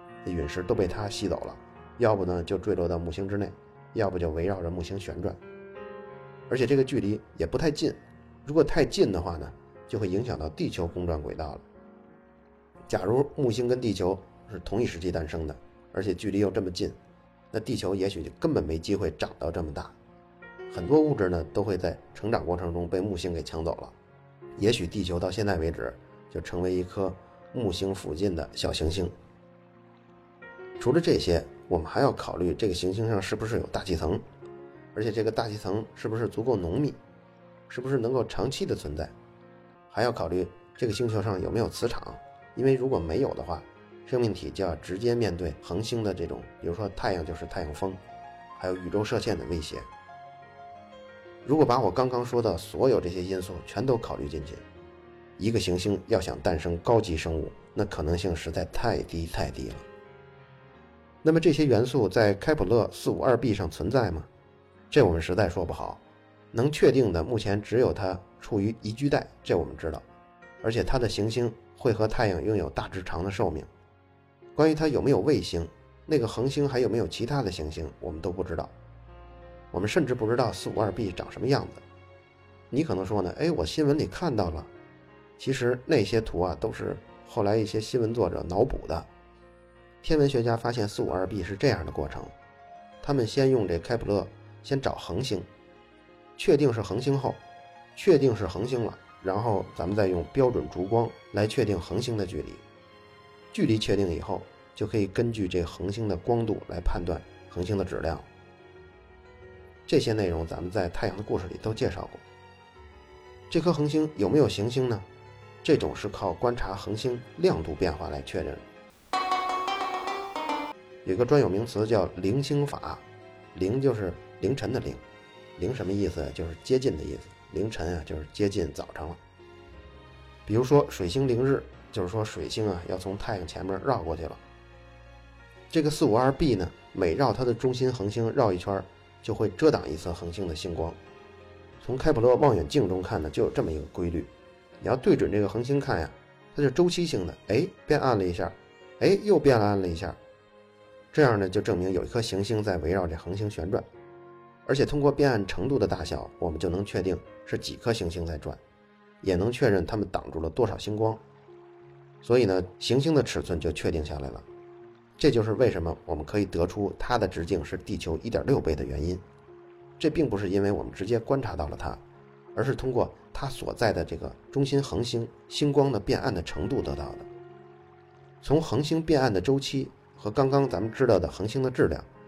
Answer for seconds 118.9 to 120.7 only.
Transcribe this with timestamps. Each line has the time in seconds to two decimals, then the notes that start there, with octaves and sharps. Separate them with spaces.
119.13 F#4
119.31 F#4
119.49 F#4
119.68 G4
119.81 F#4
119.94 F#4
120.07 G4
120.36 D#4
120.49 D4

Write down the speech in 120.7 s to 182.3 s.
有个专有名词叫凌星法，凌就是凌晨的凌，凌什么意思？就是接近的意思。凌晨啊，就是接近早上了。比如说水星凌日，就是说水星啊要从太阳前面绕过去了。这个四五二 b 呢，每绕它的中心恒星绕一圈，就会遮挡一次恒星的星光。从开普勒望远镜中看呢，就有这么一个规律。你要对准这个恒星看呀，它是周期性的，哎，变暗了一下，哎，又变暗了一下。这样呢，就证明有一颗行星在围绕这恒星旋转。而且通过变暗程度的大小，我们就能确定是几颗行星在转，也能确认它们挡住了多少星光。所以呢，行星的尺寸就确定下来了。这就是为什么我们可以得出它的直径是地球1.6倍的原因。这并不是因为我们直接观察到了它，而是通过它所在的这个中心恒星星光的变暗的程度得到的。从恒星变暗的周期和刚刚咱们知道的恒星的质量，